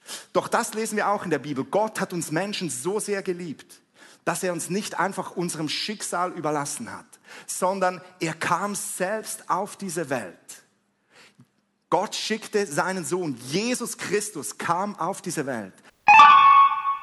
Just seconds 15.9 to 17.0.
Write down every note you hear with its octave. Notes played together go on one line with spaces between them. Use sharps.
G#5
A5
D6
F#6
C#6